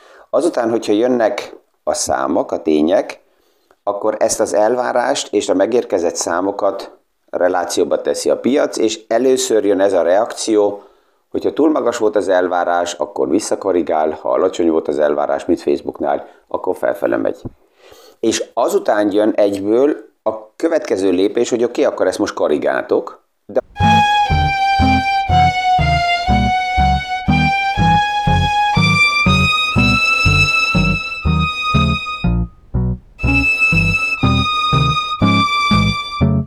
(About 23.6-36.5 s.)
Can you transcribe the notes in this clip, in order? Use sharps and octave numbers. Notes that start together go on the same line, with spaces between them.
G2 E3 A3 G#5
E1 D#2 D3 G5
E2 B2 G#3 C4
F2 C3 E3 F#5
D2 C3 D#3 F5
C2 A#2 G3 A#3 F#5
C#2 C#3 F#3
D#2 D#3 G3 B3 G5
A1 G2 E3 G#5
F#1 F2 C#3 F3 G#5
G#2 D#3 F#3 D6
F#1 E2 C#3 F#3 D#6
C2 A#2 G3 B3 E6
F#1 F#2 D3
G#1 G2 D#3 F#3
D#2 D#3 F#3 D#6
D#2 C#3 F3 A3
A#1 A#2 F3
B1 B2 F#3
C2 B2 G#3 C#4 E6
G1 G2 E3
E2 B2 G3 C4 D#6
D2 C3 D#3
G#2 F3 G#3 C#4 D6
B1 A2 E3 G#3
F2 C#3 F#3 A3